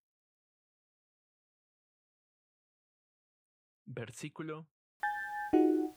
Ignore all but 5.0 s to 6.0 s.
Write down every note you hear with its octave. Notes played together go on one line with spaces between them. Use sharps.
G#5 G6 A6
D#4 F4 F#4 G#4 F#5